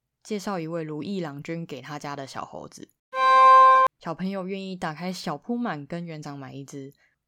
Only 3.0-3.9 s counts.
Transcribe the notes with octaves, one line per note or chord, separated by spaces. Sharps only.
C5 G5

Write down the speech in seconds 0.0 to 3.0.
介绍一位如意郎君给他家的小猴子。